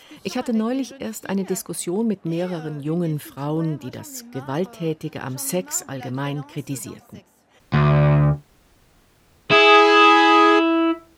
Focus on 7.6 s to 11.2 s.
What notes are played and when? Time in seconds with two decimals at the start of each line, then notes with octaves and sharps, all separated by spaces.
7.74 D2
9.51 E4 G#4